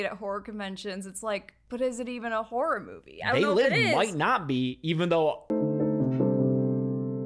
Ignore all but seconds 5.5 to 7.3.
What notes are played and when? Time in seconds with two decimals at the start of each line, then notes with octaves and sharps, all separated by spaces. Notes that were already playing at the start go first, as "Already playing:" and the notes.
Already playing: A3 D#4 A4 C5
5.61 D3
5.80 A3 D#4 A4 C5
6.00 C3
6.19 G3 D4 A4 C5
6.39 C3